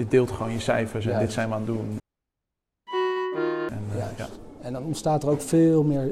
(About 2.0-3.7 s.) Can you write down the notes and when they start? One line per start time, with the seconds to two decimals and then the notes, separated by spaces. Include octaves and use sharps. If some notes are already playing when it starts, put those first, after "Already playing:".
2.89 F#4 B5
3.33 D#3 F4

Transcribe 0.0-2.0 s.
Je deelt gewoon je cijfers en dit zijn we aan het doen.